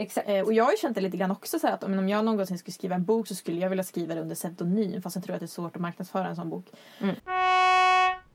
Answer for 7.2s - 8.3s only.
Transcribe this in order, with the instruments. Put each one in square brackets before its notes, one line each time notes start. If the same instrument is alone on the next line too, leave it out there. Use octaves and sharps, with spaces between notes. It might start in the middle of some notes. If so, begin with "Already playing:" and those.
[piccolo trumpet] F#4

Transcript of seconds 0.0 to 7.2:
Exakt. Eh, och jag har ju känt det lite grann också så här att om om jag någonsin skulle skriva en bok så skulle jag vilja skriva det under pseudonym fast jag tror att det är svårt att marknadsföra en sån bok. Mm.